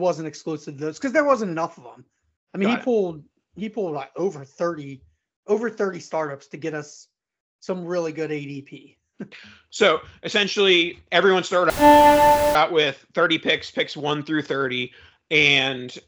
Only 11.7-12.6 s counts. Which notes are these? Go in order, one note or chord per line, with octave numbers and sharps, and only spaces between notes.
D4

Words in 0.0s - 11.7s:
wasn't exclusive to those because there wasn't enough of them. I mean, Got he it. pulled he pulled like over thirty over thirty startups to get us some really good ADP. So essentially, everyone started